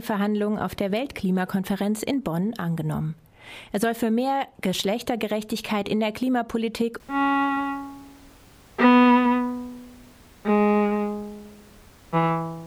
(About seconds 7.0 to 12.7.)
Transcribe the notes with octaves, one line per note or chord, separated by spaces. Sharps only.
C#4
B3
G#3
E3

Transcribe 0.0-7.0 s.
Verhandlungen auf der Weltklimakonferenz in Bonn angenommen. Er soll für mehr Geschlechtergerechtigkeit in der Klimapolitik